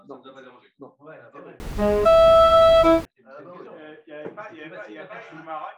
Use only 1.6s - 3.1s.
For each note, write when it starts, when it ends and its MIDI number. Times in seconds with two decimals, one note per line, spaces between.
1.78 2.05 56
2.05 2.80 76
2.84 2.96 64